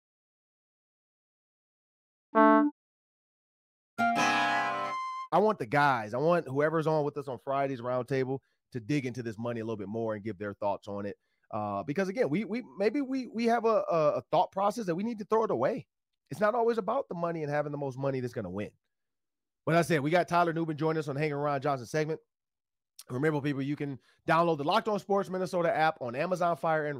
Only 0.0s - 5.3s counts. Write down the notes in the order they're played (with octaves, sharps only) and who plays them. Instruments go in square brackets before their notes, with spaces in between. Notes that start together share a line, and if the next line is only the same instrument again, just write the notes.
[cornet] A3 [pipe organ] D4
[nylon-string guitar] A#3 F5 G5 [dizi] F6
[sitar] G2 C3 B3 [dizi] G#5
[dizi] C6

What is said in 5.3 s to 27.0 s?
I want the guys. I want whoever's on with us on Fridays roundtable to dig into this money a little bit more and give their thoughts on it. Uh, because again, we we maybe we we have a, a thought process that we need to throw it away. It's not always about the money and having the most money that's to win. But I said we got Tyler Nubin joining us on Hanging Around Johnson segment. Remember, people, you can download the Locked On Sports Minnesota app on Amazon Fire and